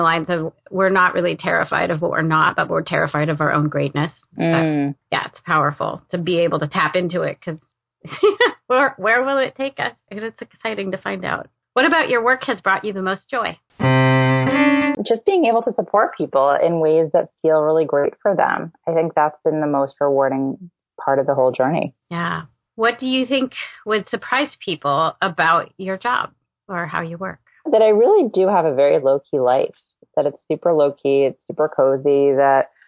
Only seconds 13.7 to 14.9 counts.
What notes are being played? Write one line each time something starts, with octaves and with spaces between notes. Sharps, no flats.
C3
C#4 D4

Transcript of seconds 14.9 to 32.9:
Just being able to support people in ways that feel really great for them. I think that's been the most rewarding part of the whole journey. Yeah. What do you think would surprise people about your job or how you work? That I really do have a very low key life, that it's super low key, it's super cozy, that